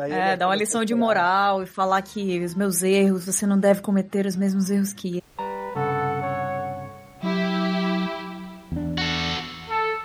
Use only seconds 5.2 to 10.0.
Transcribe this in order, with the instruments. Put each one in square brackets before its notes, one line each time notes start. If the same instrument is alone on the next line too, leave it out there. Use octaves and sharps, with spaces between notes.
[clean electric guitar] G3 A#5 [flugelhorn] B4
[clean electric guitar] C2 G2 C#3 [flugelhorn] A4 [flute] F#5
[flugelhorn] C#5
[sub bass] F#3 [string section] E4 G4
[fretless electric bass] E2 D4
[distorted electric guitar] F#4 A4
[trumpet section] A4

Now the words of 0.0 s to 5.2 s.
aí ele É, dar uma lição de chorar. moral e falar que os meus erros, você não deve cometer os mesmos erros que